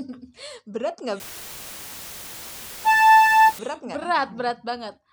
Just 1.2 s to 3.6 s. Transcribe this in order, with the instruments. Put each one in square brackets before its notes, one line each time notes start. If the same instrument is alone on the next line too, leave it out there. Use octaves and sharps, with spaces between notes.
[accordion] A5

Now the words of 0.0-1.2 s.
Berat nggak?